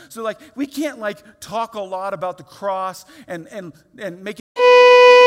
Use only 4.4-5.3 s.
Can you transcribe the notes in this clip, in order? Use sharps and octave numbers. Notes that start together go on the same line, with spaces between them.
B4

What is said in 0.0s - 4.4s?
So, like, we can't like talk a lot about the cross and, and, and make